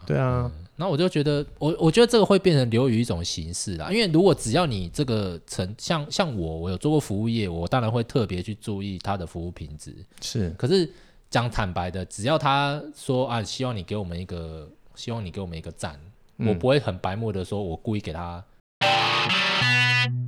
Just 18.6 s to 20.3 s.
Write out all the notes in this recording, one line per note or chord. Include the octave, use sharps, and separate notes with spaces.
A#2 D3 D5 G5
G#5 C#6 D#6
F#3 G3
B2 B3